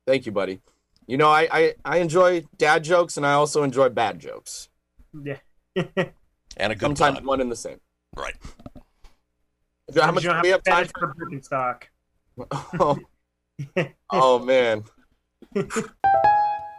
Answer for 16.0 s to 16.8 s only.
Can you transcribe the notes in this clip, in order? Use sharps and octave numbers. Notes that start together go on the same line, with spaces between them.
G5
E5
G#5